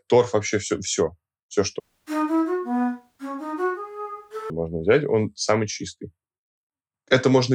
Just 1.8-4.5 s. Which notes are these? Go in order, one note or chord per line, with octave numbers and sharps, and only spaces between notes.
D#4
E4
F#4
B3
C#4
D#4
F#4
G#4
A4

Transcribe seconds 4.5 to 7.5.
можно взять, он самый чистый. Это можно